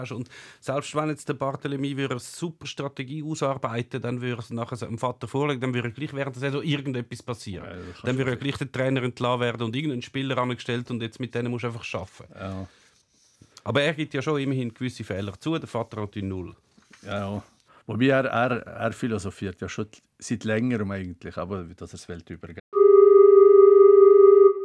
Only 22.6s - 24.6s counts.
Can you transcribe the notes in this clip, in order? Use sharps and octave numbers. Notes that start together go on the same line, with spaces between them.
G4 G#4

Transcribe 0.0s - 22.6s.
hast. Und selbst wenn jetzt der Barthélemy würde eine super Strategie ausarbeiten, dann würde es nachher dem Vater vorlegen, dann würde gleich während der Saison irgendetwas passieren. Ja, dann würde gleich der Trainer entlassen werden und irgendein Spieler angestellt und jetzt mit denen musst du einfach arbeiten. Ja, Aber er gibt ja schon immerhin gewisse Fehler zu, der Vater natürlich null. ja, ja. Wobei er, er, er philosophiert ja schon seit längerem eigentlich, aber dass er es will übergeben.